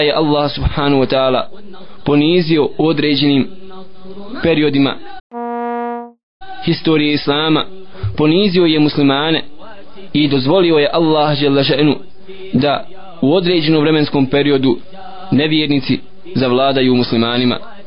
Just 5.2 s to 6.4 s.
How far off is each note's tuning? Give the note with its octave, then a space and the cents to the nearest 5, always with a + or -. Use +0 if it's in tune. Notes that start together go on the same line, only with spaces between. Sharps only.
A#3 +35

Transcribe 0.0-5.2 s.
je Allah subhanahu wa ta'ala ponizio u određenim periodima